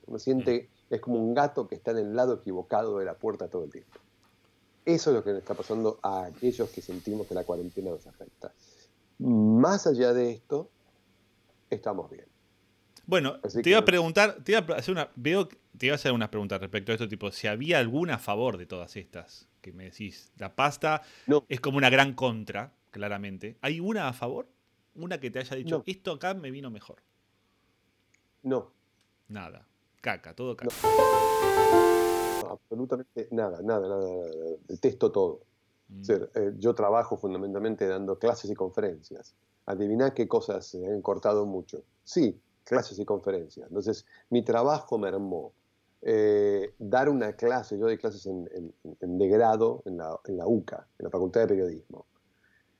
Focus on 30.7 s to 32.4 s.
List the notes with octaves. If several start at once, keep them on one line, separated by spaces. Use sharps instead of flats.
A4
C5
A4
G4
A4
F4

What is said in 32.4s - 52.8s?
no, absolutamente nada, nada, nada, nada. Detesto todo. Mm. Eh, yo trabajo fundamentalmente dando clases y conferencias. Adiviná qué cosas se han cortado mucho. Sí, clases y conferencias. Entonces, mi trabajo mermó. Eh, dar una clase, yo doy clases en de grado en la, en la UCA, en la Facultad de Periodismo.